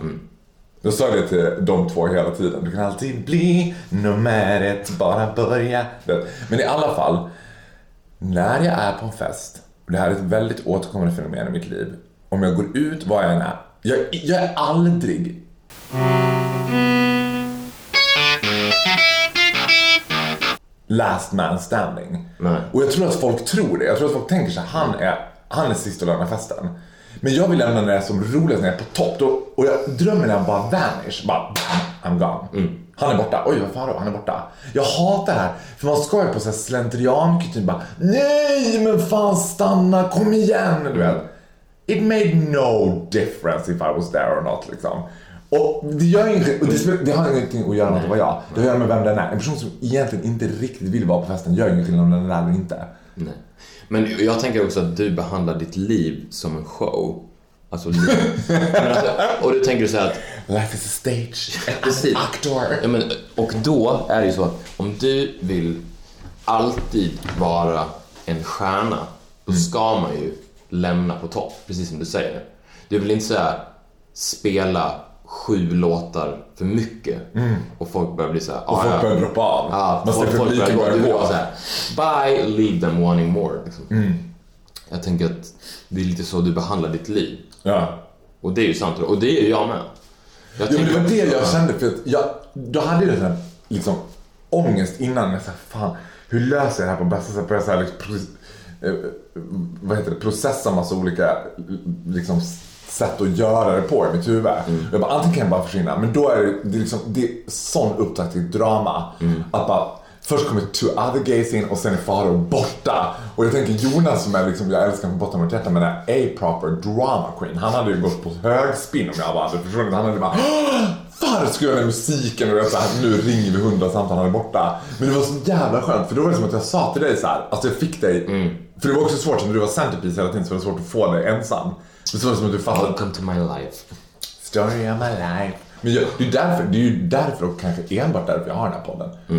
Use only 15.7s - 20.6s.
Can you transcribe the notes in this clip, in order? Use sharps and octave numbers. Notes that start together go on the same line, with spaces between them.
C3 F#3
B3
C#5
D3
G#2
E5
F#3
E4
F4
B1
E4
D#2
B1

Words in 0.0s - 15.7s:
one. Jag sa det till de två hela tiden. Du kan alltid bli nummer ett, bara börja. Det- Men i alla fall, när jag är på en fest, och det här är ett väldigt återkommande fenomen i mitt liv. Om jag går ut, vad jag än är. Jag, jag är aldrig